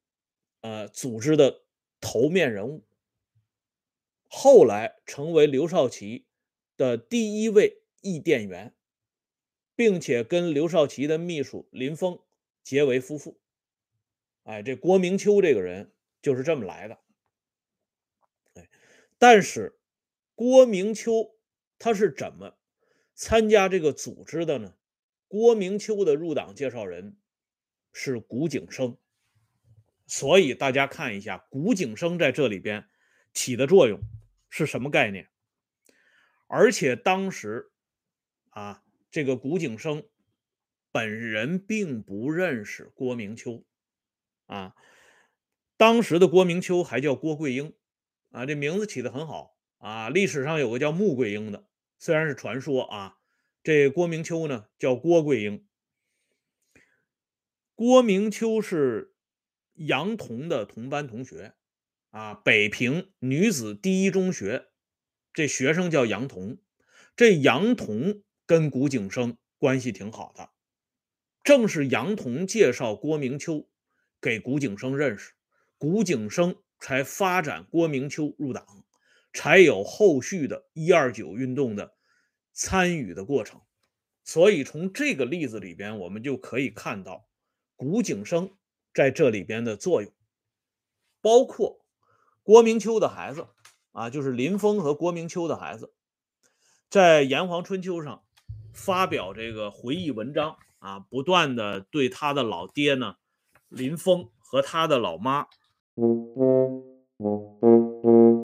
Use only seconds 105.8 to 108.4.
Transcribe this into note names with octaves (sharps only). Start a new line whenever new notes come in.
A#2
C3
G#2
A#2
A#2